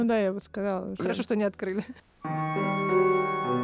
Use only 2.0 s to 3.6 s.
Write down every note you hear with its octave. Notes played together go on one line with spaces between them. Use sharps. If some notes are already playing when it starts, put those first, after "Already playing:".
D#3 C#6
G3
F#3
B2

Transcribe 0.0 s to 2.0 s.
Ну да, я бы сказала. Хорошо, что не открыли.